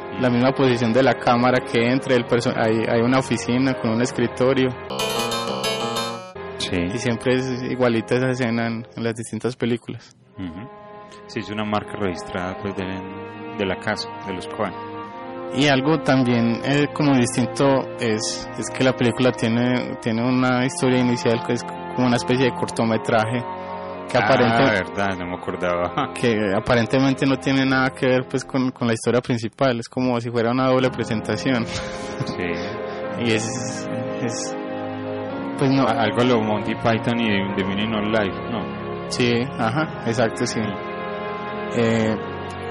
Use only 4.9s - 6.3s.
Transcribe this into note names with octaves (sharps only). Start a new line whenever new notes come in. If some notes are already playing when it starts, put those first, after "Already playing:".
Already playing: C2
A3 B4
A#4
A#2 B4
F#3 C5
C2
A3 C#5
A#2
F#3 C5